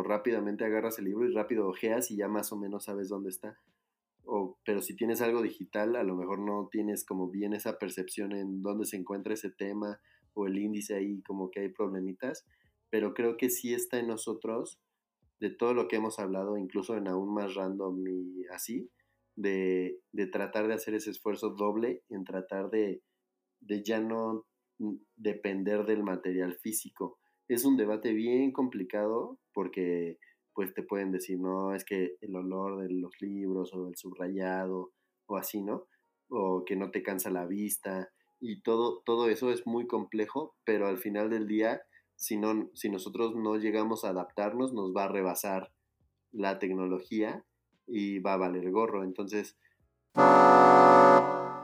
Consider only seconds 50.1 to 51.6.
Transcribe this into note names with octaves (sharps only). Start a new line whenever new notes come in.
C#3 F#3 B3 D4